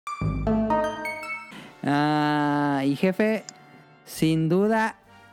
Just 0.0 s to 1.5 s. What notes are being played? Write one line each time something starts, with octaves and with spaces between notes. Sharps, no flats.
D6
G#1
A3
D#4
G6
C#7
E6